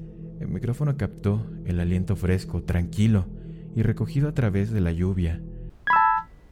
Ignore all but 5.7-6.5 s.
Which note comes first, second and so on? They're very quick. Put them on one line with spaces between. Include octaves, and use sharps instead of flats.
G#6 B5 E6 A5